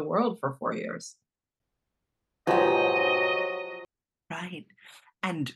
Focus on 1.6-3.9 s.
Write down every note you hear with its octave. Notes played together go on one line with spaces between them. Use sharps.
B1 G#2 F3 F#3 G4 D#5